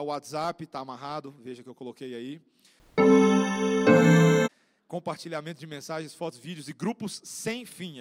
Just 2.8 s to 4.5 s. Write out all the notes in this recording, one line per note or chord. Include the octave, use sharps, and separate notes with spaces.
G3 C4 A4
E3 A#3 D4 A4 C5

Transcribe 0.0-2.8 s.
O WhatsApp está amarrado, veja que eu coloquei aí